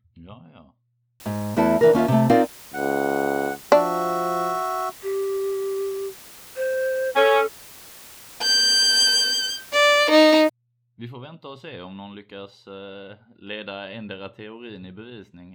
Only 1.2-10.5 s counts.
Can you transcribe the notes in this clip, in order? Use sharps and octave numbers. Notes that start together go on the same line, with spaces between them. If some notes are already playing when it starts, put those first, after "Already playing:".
G#2
E2 A3 E4 F#4 A4
D3 E3 A#4
D#2 C#4 F4 E5
C3 A3
C4 D#4 F4 A#4 D5 F5
C#2 F#5
F3 D4 F#4 E5
G4
C5
C#4 A4
G6
D5
D#4